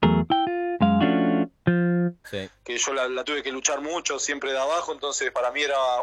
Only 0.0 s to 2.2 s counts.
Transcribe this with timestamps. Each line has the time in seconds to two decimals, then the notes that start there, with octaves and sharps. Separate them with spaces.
0.03 E2 F#3 A3 G#4 A#4
0.30 E4 G5
0.47 F4
0.81 F#2 G#3 F5
1.01 F3 A3 C#4 D4 F4 F#4
1.67 F3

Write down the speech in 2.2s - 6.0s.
Sí. que yo la, la tuve que luchar mucho, siempre de abajo, entonces para mí era